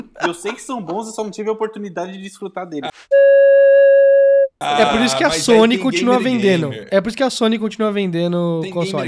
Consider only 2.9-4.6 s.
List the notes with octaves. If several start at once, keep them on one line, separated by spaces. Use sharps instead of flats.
C#5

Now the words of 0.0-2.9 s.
eu sei que são bons, eu só não tive a oportunidade de desfrutar deles.